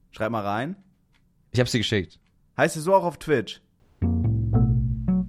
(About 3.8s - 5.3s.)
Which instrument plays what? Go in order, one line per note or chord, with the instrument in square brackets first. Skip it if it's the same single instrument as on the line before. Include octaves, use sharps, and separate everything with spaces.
[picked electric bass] F2 A#3
C2 A2
[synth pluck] A1 B2 A3
[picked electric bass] F#3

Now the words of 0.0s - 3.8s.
Schreib mal rein. Ich hab's dir geschickt. Heißt er so auch auf Twitch?